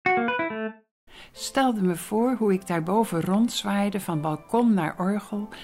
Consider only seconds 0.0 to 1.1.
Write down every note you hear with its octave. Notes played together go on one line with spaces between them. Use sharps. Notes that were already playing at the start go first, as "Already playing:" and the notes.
F#4
A#3
B4
E4
A3